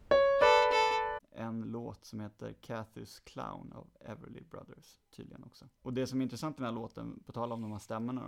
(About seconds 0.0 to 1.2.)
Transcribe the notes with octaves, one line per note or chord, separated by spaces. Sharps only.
C#5
A4 B4 D5
A4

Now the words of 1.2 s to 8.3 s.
en låt som heter Cathy's Clown av Everly Brothers, tydligen också. Och det som är intressant i den här låten, på tal om de här stämmorna